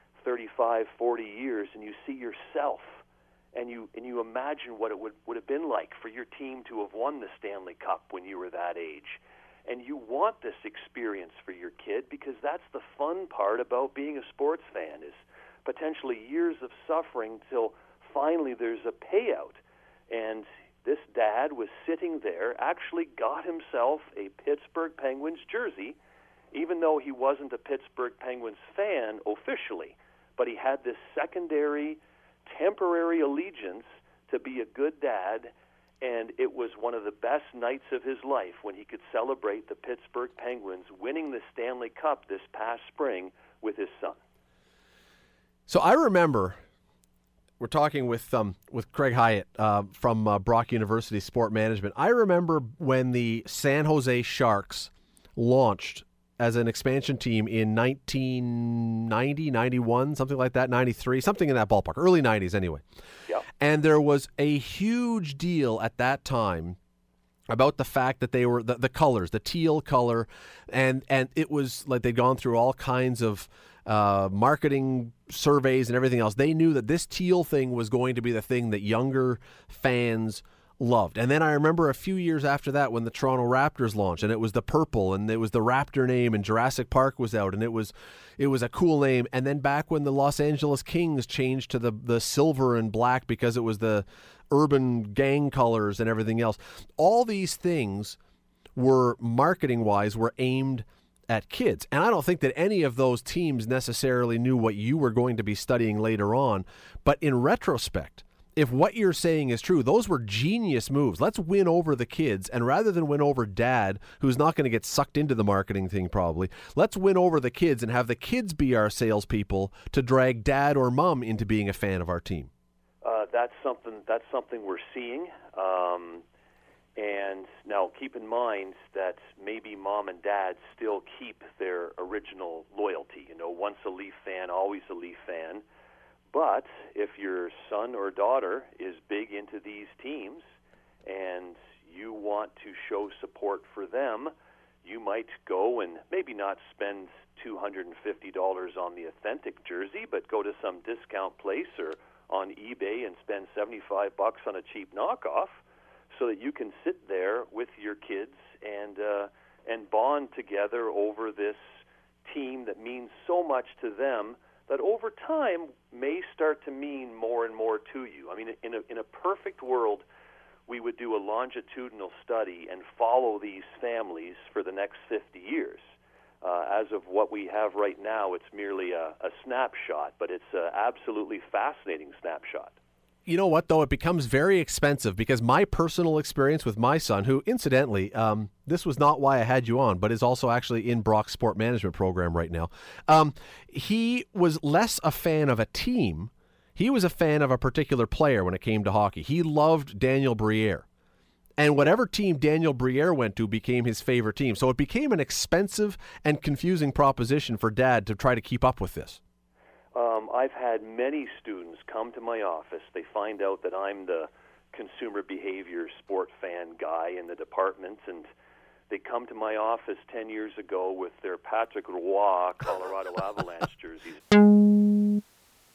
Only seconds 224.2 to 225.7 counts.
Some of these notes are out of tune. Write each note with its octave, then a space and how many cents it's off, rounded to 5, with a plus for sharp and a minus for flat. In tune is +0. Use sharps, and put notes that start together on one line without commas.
G#3 -5